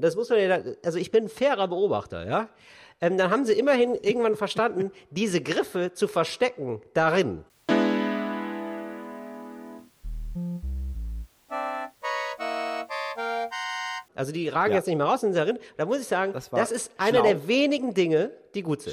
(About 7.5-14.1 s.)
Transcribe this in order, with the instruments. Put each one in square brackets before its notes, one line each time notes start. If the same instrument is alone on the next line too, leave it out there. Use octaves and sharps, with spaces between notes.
[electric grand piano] G#3 B3 D4 E4
[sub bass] D#1
F3
C2
A1
[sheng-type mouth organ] C4 D4 D5 E5
B4 C#5 D#5 A#5 B5 C#6
A#3 E4 D#5 F#5 C#6 E6
C#5 D#5 A5 C6 D6
A#3 A#4 F5 G5
F#5 A#5 C6 G6